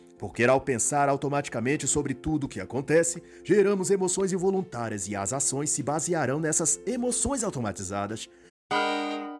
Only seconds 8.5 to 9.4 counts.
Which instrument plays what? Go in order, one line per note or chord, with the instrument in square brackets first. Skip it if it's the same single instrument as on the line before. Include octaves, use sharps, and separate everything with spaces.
[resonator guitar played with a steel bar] G#3 [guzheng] D4 [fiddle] A#4 G5 [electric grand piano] F#5 B5 F6